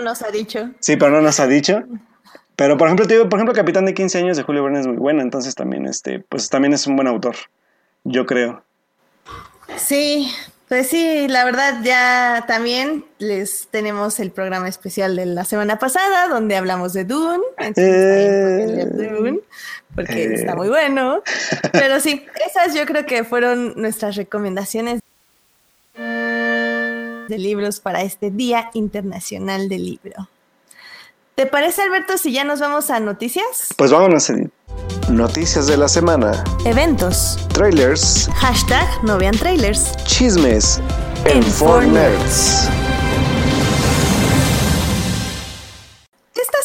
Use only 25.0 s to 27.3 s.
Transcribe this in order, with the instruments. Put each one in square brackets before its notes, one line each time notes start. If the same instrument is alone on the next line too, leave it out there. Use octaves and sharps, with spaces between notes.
[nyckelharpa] A#3 D5